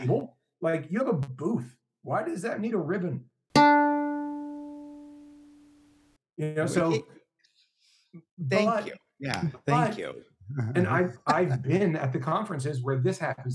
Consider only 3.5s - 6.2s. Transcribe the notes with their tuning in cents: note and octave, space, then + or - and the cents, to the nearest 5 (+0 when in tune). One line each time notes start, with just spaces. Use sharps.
D4 -5